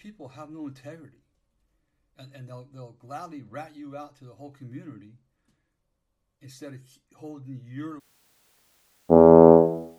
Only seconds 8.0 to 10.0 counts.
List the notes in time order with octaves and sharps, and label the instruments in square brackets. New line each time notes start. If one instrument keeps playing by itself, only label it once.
[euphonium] E2